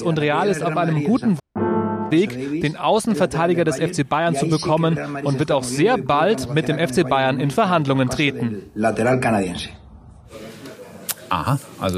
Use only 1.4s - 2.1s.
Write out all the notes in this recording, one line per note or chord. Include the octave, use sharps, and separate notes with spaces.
G#2 F3 A3